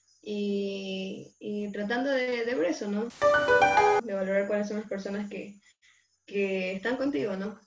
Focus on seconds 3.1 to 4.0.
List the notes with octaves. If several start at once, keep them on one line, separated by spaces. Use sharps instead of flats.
D5
F#6
B4
G5
G#4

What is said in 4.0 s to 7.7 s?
De valorar cuáles son las personas que, que están contigo, ¿no?